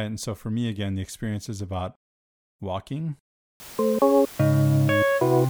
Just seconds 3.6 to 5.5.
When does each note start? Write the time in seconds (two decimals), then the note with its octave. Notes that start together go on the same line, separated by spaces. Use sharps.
3.79 A3 C5
4.02 C#4 G#4 C#5
4.39 G#2 C#3 D#4
4.89 C#5
5.21 C3 E4 F#4 B4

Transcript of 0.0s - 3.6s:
And so for me, again, the experience is about walking.